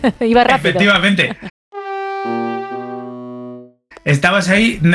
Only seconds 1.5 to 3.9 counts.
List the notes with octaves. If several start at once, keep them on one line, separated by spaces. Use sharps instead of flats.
G4
A#2
B2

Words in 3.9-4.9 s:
Estabas ahí